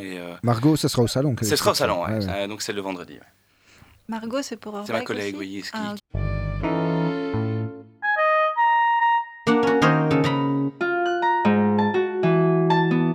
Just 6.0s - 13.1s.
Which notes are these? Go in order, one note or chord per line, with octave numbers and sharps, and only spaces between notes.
G1 D#3 D5
E3 C#4 D#4 F4 A4
A2
G#5
D#5
A#5
A#5
A#3 D4 F#5
C#4 F#4
D#3 A#3 A#4 C5 C#5 D#5
C#3 A4
C#3 A#5 B5
F4
F#6
A#5
G#2
A5
F#4
E3
A5
B3